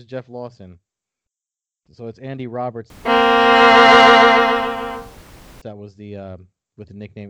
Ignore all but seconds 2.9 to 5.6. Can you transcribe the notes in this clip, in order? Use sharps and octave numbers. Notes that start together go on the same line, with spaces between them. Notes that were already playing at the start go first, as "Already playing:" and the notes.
A#3 C4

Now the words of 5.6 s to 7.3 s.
that was the uh, with the nickname